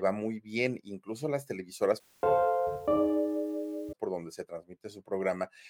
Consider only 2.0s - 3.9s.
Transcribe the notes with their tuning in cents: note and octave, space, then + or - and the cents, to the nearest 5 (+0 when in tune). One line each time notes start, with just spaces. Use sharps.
A4 +5 C5 +0 F5 +0
D#4 +0 G#4 +0 D5 +0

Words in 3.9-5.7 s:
por donde se transmite su programa,